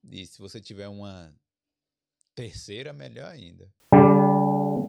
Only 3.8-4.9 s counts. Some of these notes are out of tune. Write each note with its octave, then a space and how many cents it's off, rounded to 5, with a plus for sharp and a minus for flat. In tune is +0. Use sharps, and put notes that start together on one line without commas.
D3 -45 G3 +0 G4 +0